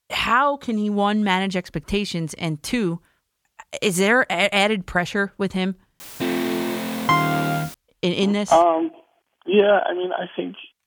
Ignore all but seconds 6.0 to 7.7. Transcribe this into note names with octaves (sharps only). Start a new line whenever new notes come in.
F2 A3 C4
D#1 D#2 F5 C6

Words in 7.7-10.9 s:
in, in this? Um, yeah, I mean, I think